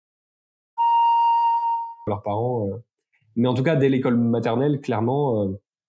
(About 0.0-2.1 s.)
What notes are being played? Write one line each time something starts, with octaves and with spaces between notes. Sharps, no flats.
A#5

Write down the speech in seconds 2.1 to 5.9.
leurs parents. Euh. Mais en tout cas, dès l'école maternelle, clairement, euh,